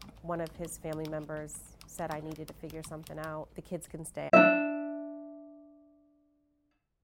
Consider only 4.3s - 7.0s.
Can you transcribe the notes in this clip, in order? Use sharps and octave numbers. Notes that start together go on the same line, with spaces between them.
D4 E5